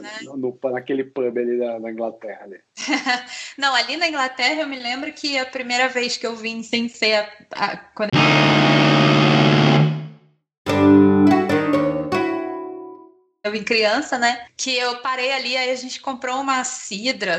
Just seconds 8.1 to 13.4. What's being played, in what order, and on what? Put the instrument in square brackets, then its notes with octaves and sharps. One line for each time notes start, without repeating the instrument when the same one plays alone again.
[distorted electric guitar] D2 D#4
[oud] G2 D3 D4
E4 F#4
D#3 D4
D#2 C#5
E4 F#4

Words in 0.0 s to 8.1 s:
né? No, no, naquele pub ali da, da Inglaterra. Ali. Não, ali na Inglaterra eu me lembro que a primeira vez que eu vim sem ser a, a, quando